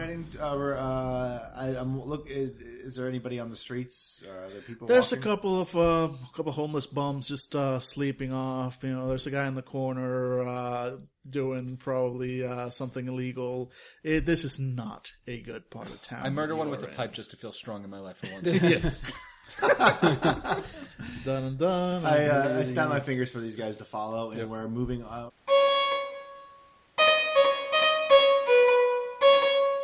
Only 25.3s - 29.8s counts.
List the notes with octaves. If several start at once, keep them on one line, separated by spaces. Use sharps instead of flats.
C#5
D#5
C#5
D#5
C#5
B4
C#5